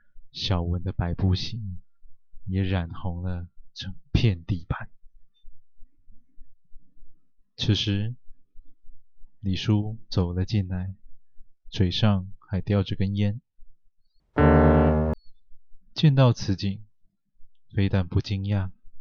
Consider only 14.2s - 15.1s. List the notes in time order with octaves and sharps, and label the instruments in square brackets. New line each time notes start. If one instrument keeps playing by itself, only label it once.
[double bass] D#2 [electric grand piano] D3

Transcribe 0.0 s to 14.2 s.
小文的白布鞋，也染红了整片地板。此时，李叔走了进来。嘴上还叼着根烟，